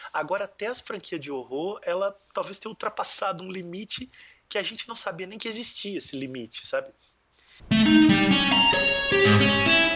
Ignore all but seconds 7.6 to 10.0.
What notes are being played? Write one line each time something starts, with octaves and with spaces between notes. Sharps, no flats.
A3
D#4
G3
C#4
A#5
C#5
G4
G#2
C#4
E4